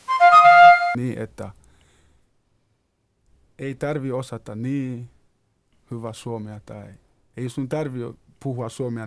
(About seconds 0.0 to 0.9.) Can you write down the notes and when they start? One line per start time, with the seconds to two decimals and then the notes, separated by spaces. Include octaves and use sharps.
0.08 C6
0.19 F5
0.31 D#6
0.43 F5